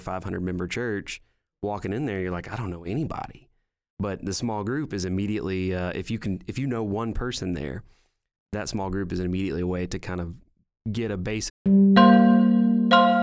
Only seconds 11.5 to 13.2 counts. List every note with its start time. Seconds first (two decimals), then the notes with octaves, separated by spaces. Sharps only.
11.66 G3
11.96 A#3 C5 F5 C6 G6
12.91 C5 F5 C6 F6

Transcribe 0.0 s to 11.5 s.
five hundred member church walking in there you're like I don't know anybody. But the small group is immediately uh, if you can if you know one person there that small group is immediately a way to kind of get a base